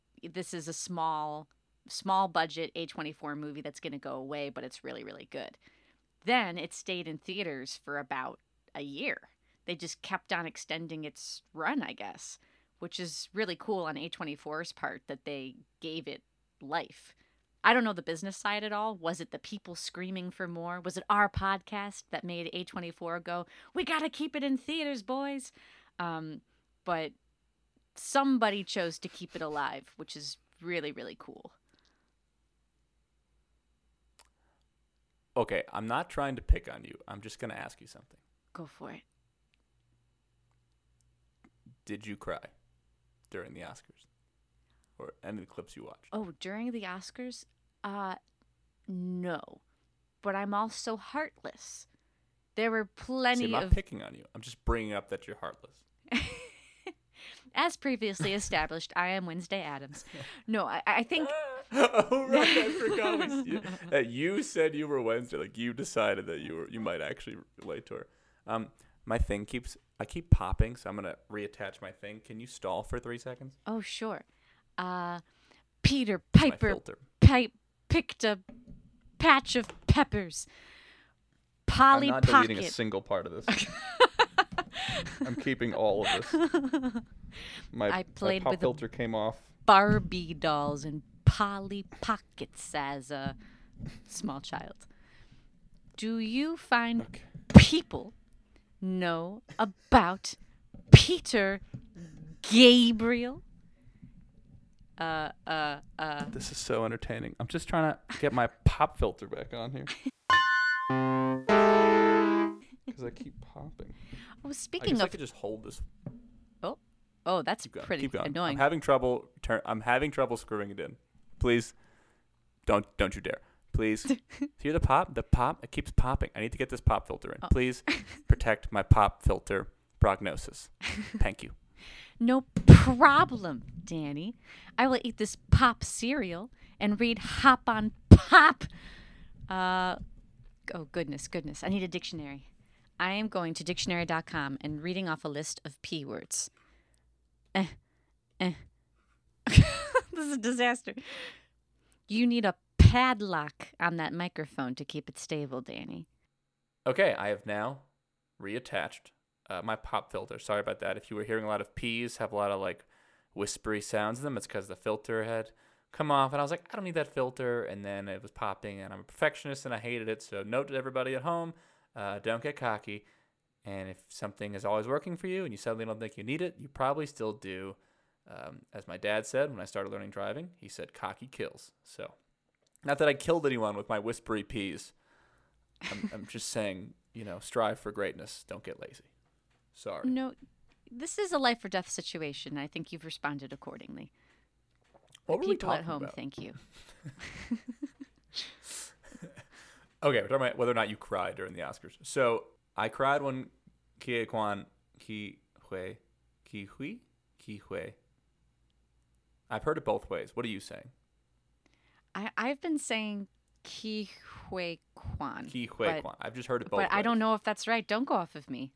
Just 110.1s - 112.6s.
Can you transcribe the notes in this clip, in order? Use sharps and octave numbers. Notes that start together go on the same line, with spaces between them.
C6 F#6 A6
C3
G#3 E4 G4 A4